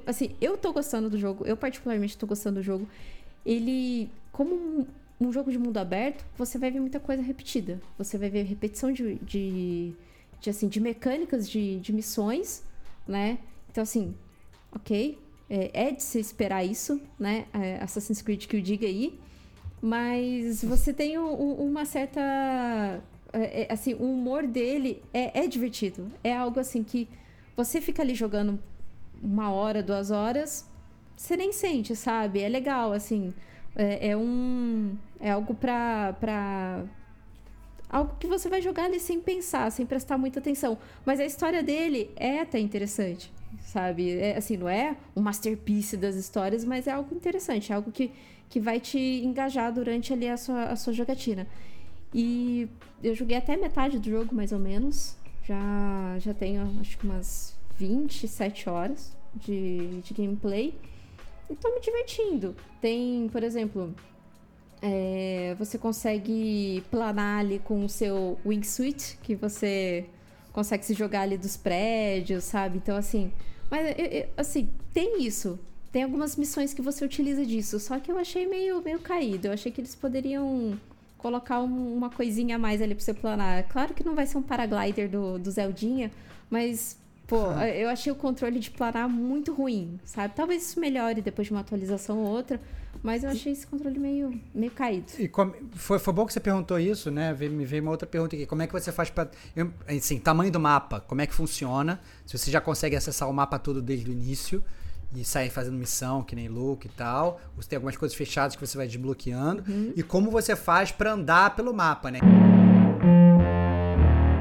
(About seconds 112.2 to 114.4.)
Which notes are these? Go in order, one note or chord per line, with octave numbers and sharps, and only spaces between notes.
A2 F#3 G#3 A3
F3
F2
D#2 A#2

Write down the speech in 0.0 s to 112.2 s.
Assim, eu tô gostando do jogo, eu particularmente tô gostando do jogo. Ele, como um, um jogo de mundo aberto, você vai ver muita coisa repetida. Você vai ver repetição de, de, de assim, de mecânicas de, de missões, né? Então, assim, ok. É, é de se esperar isso, né? É, Assassin's Creed que o diga aí. Mas você tem um, uma certa. É, é, assim, o humor dele é, é divertido. É algo assim que você fica ali jogando uma hora, duas horas, você nem sente, sabe? É legal, assim. É, é um. É algo pra, pra. Algo que você vai jogar ali sem pensar, sem prestar muita atenção. Mas a história dele é até interessante, sabe? É, assim, não é um masterpiece das histórias, mas é algo interessante, é algo que que vai te engajar durante ali a sua, a sua jogatina. E eu joguei até metade do jogo, mais ou menos. Já, já tenho, acho que umas 27 horas de, de gameplay. E tô me divertindo. Tem, por exemplo, é, você consegue planar ali com o seu wingsuit, que você consegue se jogar ali dos prédios, sabe? Então, assim. Mas, assim, tem isso. Tem algumas missões que você utiliza disso. Só que eu achei meio, meio caído. Eu achei que eles poderiam colocar um, uma coisinha a mais ali pra você planar. Claro que não vai ser um paraglider do, do Zeldinha, mas, pô, ah. eu achei o controle de planar muito ruim, sabe? Talvez isso melhore depois de uma atualização ou outra. Mas eu achei esse controle meio, meio caído. E como, foi, foi bom que você perguntou isso, né? Me veio uma outra pergunta aqui. Como é que você faz para. Assim, tamanho do mapa, como é que funciona? Se você já consegue acessar o mapa todo desde o início e sair fazendo missão, que nem Luke e tal. Você tem algumas coisas fechadas que você vai desbloqueando. Uhum. E como você faz para andar pelo mapa, né?